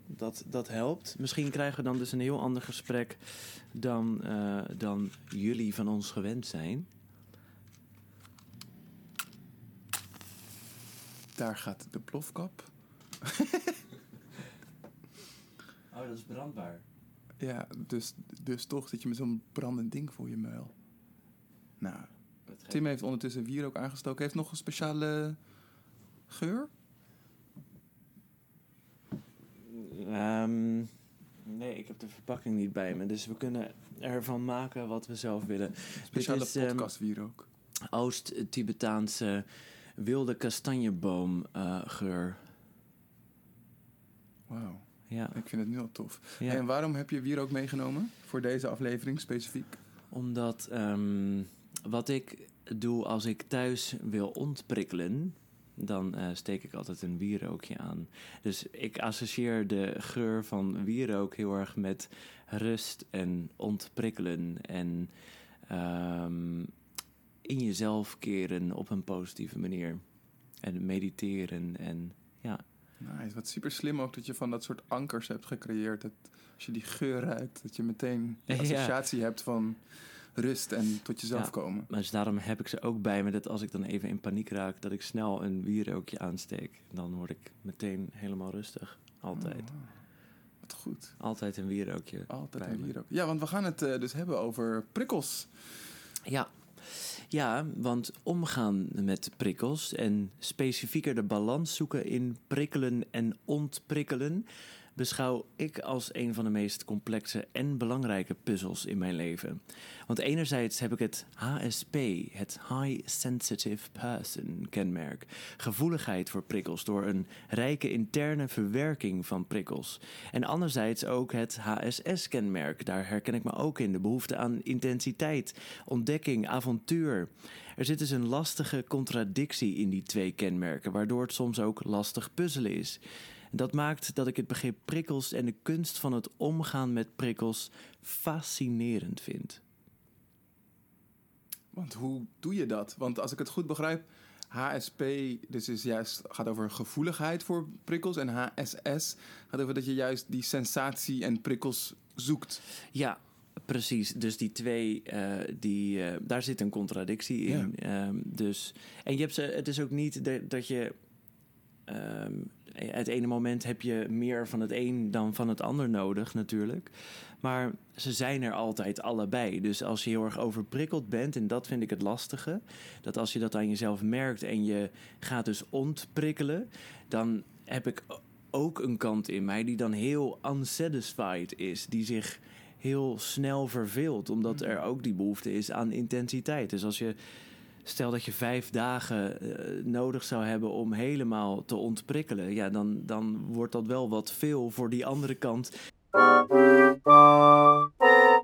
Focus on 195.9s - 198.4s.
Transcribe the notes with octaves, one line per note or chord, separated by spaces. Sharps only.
G#2 G3 B3 D5 C#6 F6
C#3 C4 G4
D3 D6
B3 C4 A4 A#5